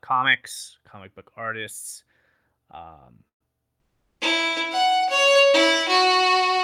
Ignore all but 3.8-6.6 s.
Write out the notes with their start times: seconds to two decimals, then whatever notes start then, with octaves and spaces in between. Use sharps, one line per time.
4.22 E4
4.72 F#5
5.09 C#5
5.53 E4
5.88 F#4